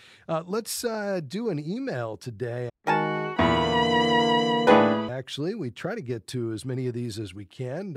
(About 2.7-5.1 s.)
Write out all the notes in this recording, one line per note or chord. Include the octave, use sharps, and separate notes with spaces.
D#3 G#3 F#4 A#4 G#5 A5
E2 A#2 D3 E3 A#3 B5
A2 D#3 D4 G#4 B4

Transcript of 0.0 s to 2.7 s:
Uh, let's uh, do an email today.